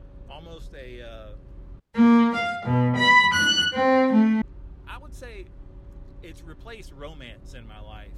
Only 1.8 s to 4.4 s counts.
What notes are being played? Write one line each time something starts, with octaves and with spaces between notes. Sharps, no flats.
A#3
F5
B2
B5
F#6
C4
A3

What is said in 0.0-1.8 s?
almost a uh,